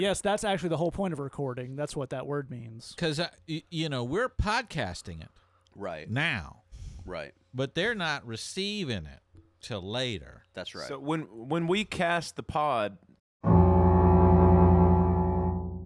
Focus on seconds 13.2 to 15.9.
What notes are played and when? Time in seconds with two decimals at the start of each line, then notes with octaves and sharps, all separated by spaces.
13.43 B1 F2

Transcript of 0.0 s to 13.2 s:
Yes, that's actually the whole point of recording. That's what that word means. because uh, you know we're podcasting it Right. now Right. But they're not receiving it till later That's right. So when when we cast the pod,